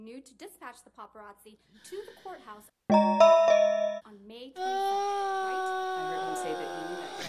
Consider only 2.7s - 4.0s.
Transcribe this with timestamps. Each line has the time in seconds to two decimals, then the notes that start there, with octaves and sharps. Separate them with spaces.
2.90 G#3 D#5 A#5
3.20 E5 B5 E6
3.48 D#5 E5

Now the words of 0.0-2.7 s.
knew to dispatch the paparazzi to the courthouse